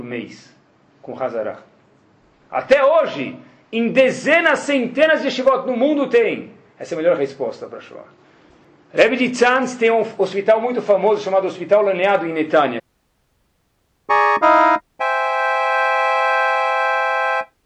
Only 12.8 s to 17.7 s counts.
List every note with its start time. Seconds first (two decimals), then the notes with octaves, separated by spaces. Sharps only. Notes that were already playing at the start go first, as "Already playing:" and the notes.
14.10 G#4 D5 G#5 A#5 C#6
14.42 D#4 E4 D#5 F5
15.00 C5 E5 G5 G#5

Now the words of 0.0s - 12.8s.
mês, com Hazarah. Até hoje, em dezenas, centenas de shivot no mundo tem. Essa é a melhor resposta para Shoah. Rebbe de Tzanz tem um hospital muito famoso chamado Hospital Laneado em Netânia.